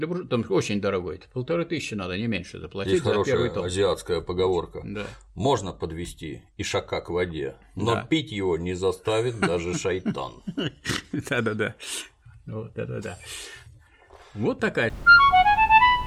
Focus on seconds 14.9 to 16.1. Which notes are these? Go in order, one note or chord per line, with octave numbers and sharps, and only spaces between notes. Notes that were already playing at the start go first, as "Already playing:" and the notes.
F6
C#6
F#5
G#5
A5
A5
B5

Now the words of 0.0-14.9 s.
для буржуазии там очень дорогой. Это полторы тысячи надо, не меньше заплатить Есть за хорошая первый том. азиатская поговорка. Да. Можно подвести ишака к воде, но да. пить его не заставит даже шайтан. Да-да-да. Да-да-да. Вот такая